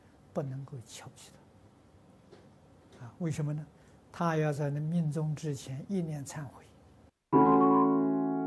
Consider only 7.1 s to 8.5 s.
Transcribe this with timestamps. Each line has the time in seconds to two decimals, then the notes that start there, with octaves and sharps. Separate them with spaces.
7.32 E3 A3 C#4 F#4 B5
7.46 C6
7.61 C#6
7.70 B5
7.75 C6